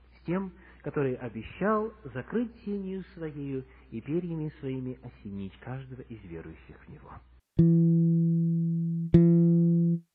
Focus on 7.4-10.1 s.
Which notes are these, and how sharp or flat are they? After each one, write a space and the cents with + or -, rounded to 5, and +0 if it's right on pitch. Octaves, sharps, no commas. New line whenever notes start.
E3 +20
E3 +45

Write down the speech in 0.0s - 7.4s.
с тем, который обещал закрыть тенью своею и перьями своими осенить каждого из верующих в Него.